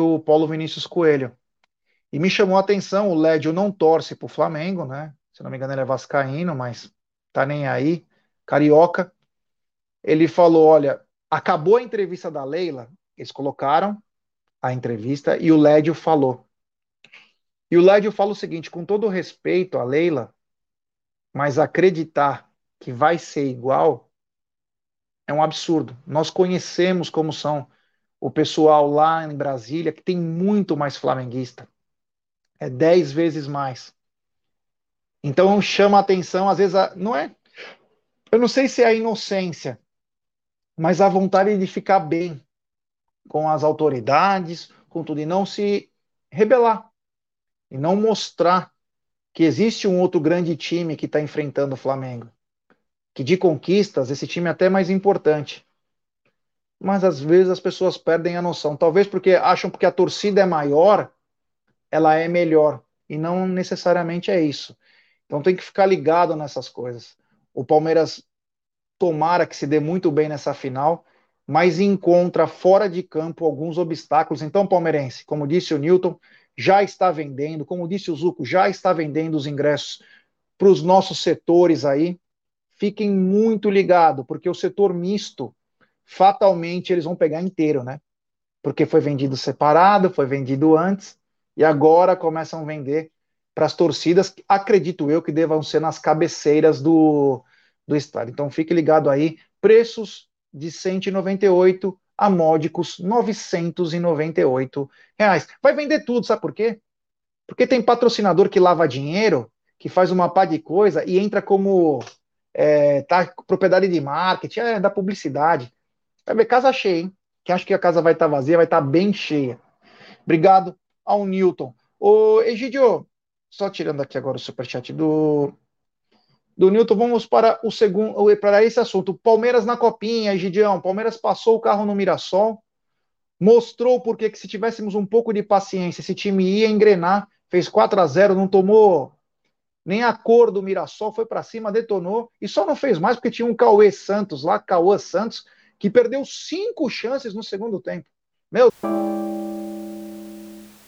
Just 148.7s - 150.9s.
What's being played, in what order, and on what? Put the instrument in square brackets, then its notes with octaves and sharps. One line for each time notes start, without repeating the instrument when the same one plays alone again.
[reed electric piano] G#3 E4 C#5 D5 G5 D6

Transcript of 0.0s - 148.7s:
o Paulo Vinícius Coelho. E me chamou a atenção, o Lédio não torce pro Flamengo, né? Se não me engano, ele é vascaíno, mas tá nem aí. Carioca. Ele falou: olha, acabou a entrevista da Leila, eles colocaram a entrevista e o Lédio falou. E o Lédio fala o seguinte: com todo respeito a Leila, mas acreditar que vai ser igual é um absurdo. Nós conhecemos como são o pessoal lá em Brasília, que tem muito mais flamenguista. É dez vezes mais. Então chama a atenção, às vezes, não é. Eu não sei se é a inocência, mas a vontade de ficar bem com as autoridades, com tudo, e não se rebelar, e não mostrar que existe um outro grande time que está enfrentando o Flamengo. Que de conquistas, esse time é até mais importante. Mas às vezes as pessoas perdem a noção. Talvez porque acham que a torcida é maior, ela é melhor. E não necessariamente é isso. Então tem que ficar ligado nessas coisas. O Palmeiras tomara que se dê muito bem nessa final mas encontra fora de campo alguns obstáculos. Então, palmeirense, como disse o Newton, já está vendendo, como disse o Zuco, já está vendendo os ingressos para os nossos setores aí. Fiquem muito ligados, porque o setor misto, fatalmente, eles vão pegar inteiro, né? Porque foi vendido separado, foi vendido antes, e agora começam a vender para as torcidas, acredito eu que devam ser nas cabeceiras do, do estádio. Então fique ligado aí, preços de 198 a módicos 998 reais. Vai vender tudo, sabe por quê? Porque tem patrocinador que lava dinheiro, que faz uma pá de coisa e entra como é, tá, propriedade de marketing, é da publicidade. Vai ver casa cheia, hein? Quem acha que a casa vai estar tá vazia, vai estar tá bem cheia. Obrigado ao Newton. Ô, Egidio, só tirando aqui agora o superchat do, do Newton, vamos para o segundo, para esse assunto. Palmeiras na copinha, Egidião. Palmeiras passou o carro no Mirassol, mostrou porque que se tivéssemos um pouco de paciência, esse time ia engrenar, fez 4 a 0 não tomou nem a cor do Mirassol, foi para cima, detonou, e só não fez mais porque tinha um Cauê Santos lá, Cauã Santos, que perdeu cinco chances no segundo tempo. Meu